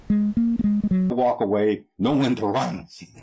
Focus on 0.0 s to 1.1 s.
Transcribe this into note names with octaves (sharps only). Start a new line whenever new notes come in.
G#3
A#3
A#3
G#3
G#3
F#3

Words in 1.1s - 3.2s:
walk away, know when to run.